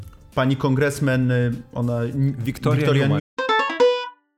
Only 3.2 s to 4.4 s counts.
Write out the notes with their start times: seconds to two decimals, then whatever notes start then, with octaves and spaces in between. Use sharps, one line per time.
3.38 C5
3.49 A4
3.59 C#5
3.70 E4
3.80 B4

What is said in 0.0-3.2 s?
pani kongresmen, ona Victoria, Victoria Newman.